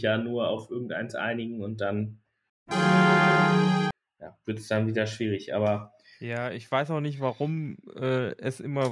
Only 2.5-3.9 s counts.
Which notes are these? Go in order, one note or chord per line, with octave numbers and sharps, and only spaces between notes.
D#3 F#3 A3 F4 G#4 G5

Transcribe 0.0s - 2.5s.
ja nur auf irgendeins einigen und dann